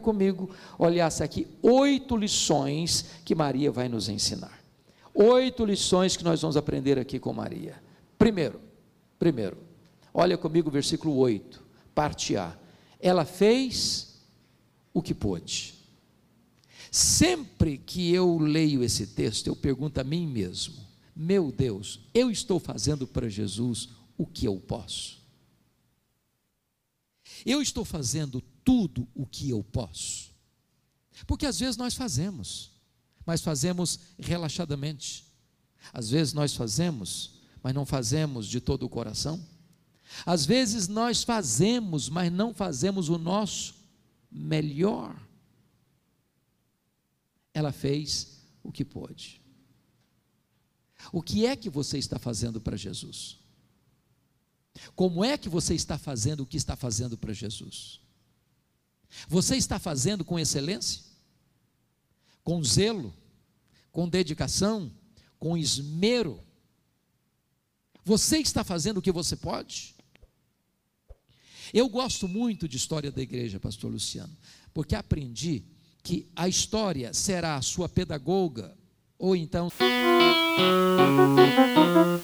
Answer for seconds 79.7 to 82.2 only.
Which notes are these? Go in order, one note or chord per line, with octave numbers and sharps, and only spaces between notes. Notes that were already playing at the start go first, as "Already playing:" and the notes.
B3 F#4
F4
E4
F#3
C#3 F#4
F#4
B3 F#4
C4
F3 D#4
E4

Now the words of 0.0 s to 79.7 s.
comigo, olhasse aqui oito lições que Maria vai nos ensinar. Oito lições que nós vamos aprender aqui com Maria. Primeiro, primeiro, olha comigo o versículo 8, parte A. Ela fez o que pôde. Sempre que eu leio esse texto, eu pergunto a mim mesmo: meu Deus, eu estou fazendo para Jesus o que eu posso? Eu estou fazendo tudo o que eu posso? Porque às vezes nós fazemos, mas fazemos relaxadamente. Às vezes nós fazemos, mas não fazemos de todo o coração. Às vezes nós fazemos, mas não fazemos o nosso melhor. Ela fez o que pôde. O que é que você está fazendo para Jesus? Como é que você está fazendo o que está fazendo para Jesus? Você está fazendo com excelência? Com zelo? Com dedicação? Com esmero? Você está fazendo o que você pode? Eu gosto muito de história da igreja, pastor Luciano, porque aprendi que a história será a sua pedagoga ou então